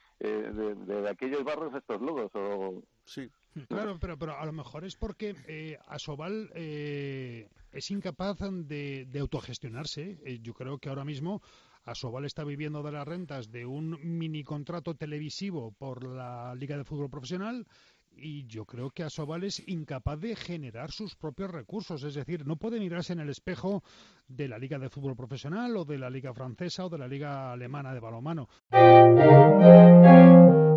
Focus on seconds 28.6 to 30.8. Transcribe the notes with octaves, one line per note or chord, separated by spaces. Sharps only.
A#2 G4 C5 D#5 G5
C3 D#4 G4 A#4 F5
C#3
D#3
G3
F3 G#4 C5 D#5 G5
C4 G4 C#5 F5 G#5
D#3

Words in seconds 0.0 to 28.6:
eh, de, de, de, aquellos barros estos logos, o... Sí. Claro, pero, pero a lo mejor es porque eh, Asobal eh, es incapaz de, de autogestionarse. Eh, yo creo que ahora mismo Asobal está viviendo de las rentas de un mini contrato televisivo por la Liga de Fútbol Profesional y yo creo que Asobal es incapaz de generar sus propios recursos, es decir, no puede mirarse en el espejo de la Liga de Fútbol Profesional o de la Liga Francesa o de la Liga Alemana de balonmano.